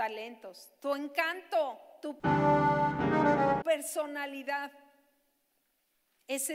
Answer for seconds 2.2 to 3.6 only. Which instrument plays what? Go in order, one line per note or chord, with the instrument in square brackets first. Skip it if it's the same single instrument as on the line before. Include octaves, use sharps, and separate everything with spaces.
[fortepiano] D2 C3 E3 G3 [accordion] D4
[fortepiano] C#2 C#3 E3 G3 A#3
[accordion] D#4
D4
C#4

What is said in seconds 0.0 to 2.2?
talentos, tu encanto, tu